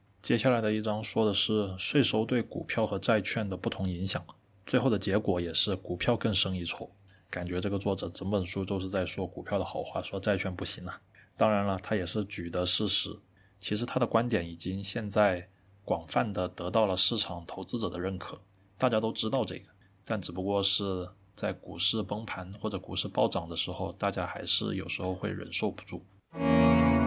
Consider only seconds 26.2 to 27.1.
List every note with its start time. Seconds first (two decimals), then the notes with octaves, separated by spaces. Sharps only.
26.37 E2 C#3 E3 A#3 C#4